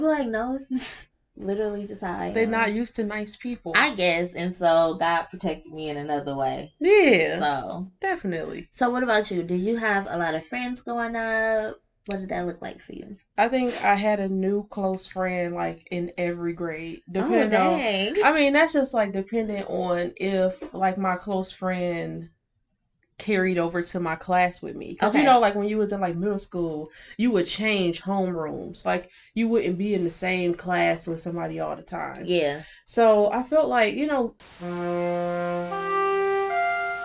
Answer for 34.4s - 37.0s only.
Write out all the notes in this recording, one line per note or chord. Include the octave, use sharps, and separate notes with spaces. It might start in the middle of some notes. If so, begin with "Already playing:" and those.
F3
G4
F5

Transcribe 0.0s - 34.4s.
like no this is literally just how I They're not used to nice people. I guess and so God protected me in another way yeah, so definitely. so what about you did you have a lot of friends growing up what did that look like for you I think I had a new close friend like in every grade. oh Depending on I mean, that's just like dependent on if like my close friend carried over to my class with me. Because Okay. you know, like when you was in like middle school, you would change homerooms. Like you wouldn't be in the same class with somebody all the time. yeah So I felt like, you know,